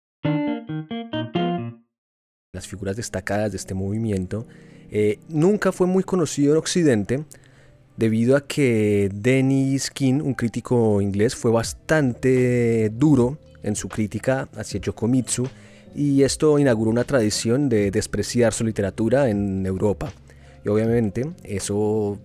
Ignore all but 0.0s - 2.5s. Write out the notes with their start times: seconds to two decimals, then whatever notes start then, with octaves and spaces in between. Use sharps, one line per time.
0.25 D#3 D4
0.47 A#3
0.69 D#3
0.91 A#3
1.13 A#2 D#4
1.35 F3 G#3 B3 F4
1.58 A#2